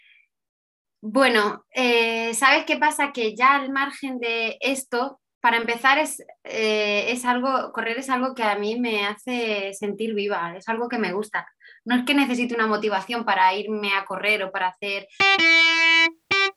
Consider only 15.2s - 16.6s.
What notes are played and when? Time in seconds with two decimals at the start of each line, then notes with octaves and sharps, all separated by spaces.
15.21 G4
15.39 E4
16.32 G4